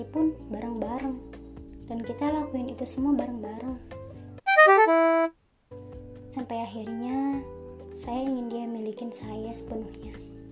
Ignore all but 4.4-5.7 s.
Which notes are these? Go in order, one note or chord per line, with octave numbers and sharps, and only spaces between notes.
G5
D#5
G4
A4
E4